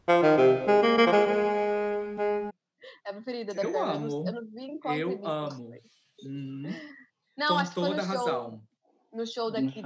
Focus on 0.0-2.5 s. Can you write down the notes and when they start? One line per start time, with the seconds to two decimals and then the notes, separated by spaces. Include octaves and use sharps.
0.08 F3
0.23 D#3
0.38 C3
0.67 G#3
0.83 A#3
0.98 A#3
1.06 F3
1.12 G#3
1.27 G#3
2.18 G#3